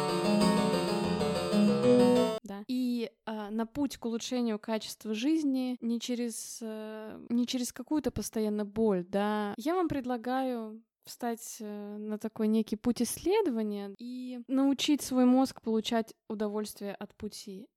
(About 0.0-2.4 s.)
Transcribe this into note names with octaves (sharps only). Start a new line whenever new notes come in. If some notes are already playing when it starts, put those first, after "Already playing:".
Already playing: D3 F#3 F#4
F3
G#3
F2 F#3 F#4
D3
F3
G#3
F2
D3
F3
G#3
C#2
B2
F#3
A3